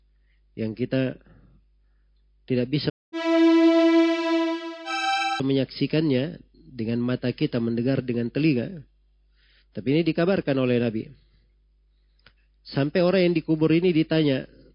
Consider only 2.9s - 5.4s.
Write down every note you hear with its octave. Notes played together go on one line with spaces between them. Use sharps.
E4
G5 E6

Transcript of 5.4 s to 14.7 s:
menyaksikannya dengan mata kita, mendengar dengan telinga. Tapi ini dikabarkan oleh Nabi. Sampai orang yang dikubur ini ditanya,